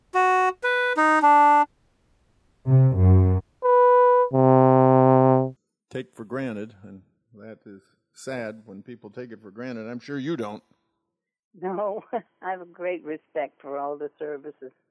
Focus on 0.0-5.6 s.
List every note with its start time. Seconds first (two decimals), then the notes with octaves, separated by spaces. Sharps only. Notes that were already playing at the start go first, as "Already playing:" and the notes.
0.14 F#4
0.64 B4
0.97 D#4
1.22 D4
2.69 C3
2.97 F#2
3.64 B4
4.33 C3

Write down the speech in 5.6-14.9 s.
take for granted, and that is sad when people take it for granted. I'm sure you don't. No, I have a great respect for all the services.